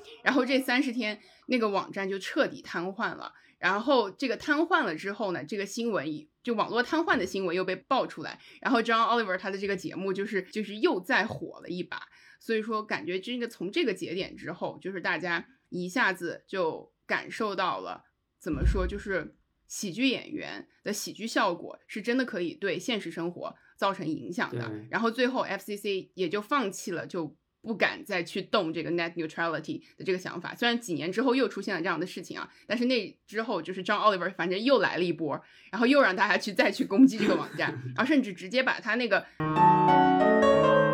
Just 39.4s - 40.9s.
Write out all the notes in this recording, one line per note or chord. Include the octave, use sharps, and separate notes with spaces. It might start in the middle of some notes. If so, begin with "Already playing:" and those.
Already playing: D#3
F#3 A5
C#4 F#5
A3 D#5
C#5
D#3
C5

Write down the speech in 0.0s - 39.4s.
然后这三十天那个网站就彻底瘫痪了，然后这个瘫痪了之后呢，这个新闻 就网络瘫痪的新闻又被爆出来，然后 John Oliver 他的这个节目就是就是又再火了一把，所以说感觉这个从这个节点之后，就是大家一下子就感受到了怎么说就是。喜剧演员的喜剧效果是真的可以对现实生活造成影响的。然后最后 FCC 也就放弃了，就不敢再去动这个 net neutrality 的这个想法。虽然几年之后又出现了这样的事情啊，但是那之后就是 John Oliver 反正又来了一波，然后又让大家去再去攻击这个网站， 然后甚至直接把他那个